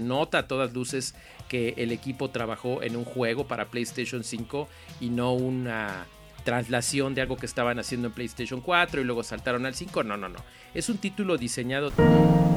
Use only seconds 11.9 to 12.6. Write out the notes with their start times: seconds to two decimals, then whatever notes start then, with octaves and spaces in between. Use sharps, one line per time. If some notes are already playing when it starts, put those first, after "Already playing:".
11.98 F2 D#3 A#3 A#4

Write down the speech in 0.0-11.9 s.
nota a todas luces que el equipo trabajó en un juego para PlayStation 5 y no una traslación de algo que estaban haciendo en PlayStation 4 y luego saltaron al 5. No, no, no. Es un título diseñado